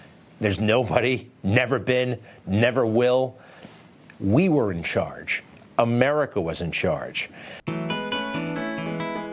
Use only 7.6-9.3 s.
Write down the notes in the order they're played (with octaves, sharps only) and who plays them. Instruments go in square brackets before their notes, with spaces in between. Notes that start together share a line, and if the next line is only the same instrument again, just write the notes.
[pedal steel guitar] E3 [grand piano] F#3 A3
[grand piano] G#3 B3 [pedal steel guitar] B4
[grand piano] A3 C#4 [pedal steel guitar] B4
[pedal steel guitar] E3 [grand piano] B3 D4
[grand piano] D4
[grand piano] A3 C#4 [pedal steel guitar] E4
[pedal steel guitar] E3
[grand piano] G#3 B3
[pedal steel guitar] E4
[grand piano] E3 G#3